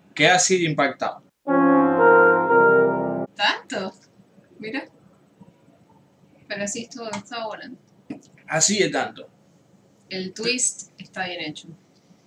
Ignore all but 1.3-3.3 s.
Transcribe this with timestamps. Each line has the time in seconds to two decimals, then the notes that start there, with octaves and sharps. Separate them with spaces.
1.48 G#2 F3 C4 C#4
1.98 A#4
2.48 F2 C3 E3 G3 A#4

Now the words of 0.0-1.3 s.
Que ha sido impactado.